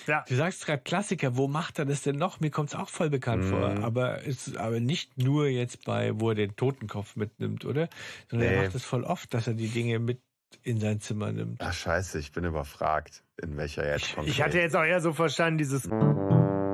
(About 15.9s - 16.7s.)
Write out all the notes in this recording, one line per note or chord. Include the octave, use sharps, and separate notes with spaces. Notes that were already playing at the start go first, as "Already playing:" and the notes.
Already playing: A2
D3 G3
G2
B2 E3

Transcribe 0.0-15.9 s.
ja. Du sagst gerade Klassiker, wo macht er das denn noch? Mir kommt es auch voll bekannt Mhm. vor. Aber ist aber nicht nur jetzt bei, wo er den Totenkopf mitnimmt, oder? Sondern Nee. er macht es voll oft, dass er die Dinge mit in sein Zimmer nimmt. Ach scheiße, ich bin überfragt, in welcher jetzt konkret. Ich hatte jetzt auch eher so verstanden, dieses Hm.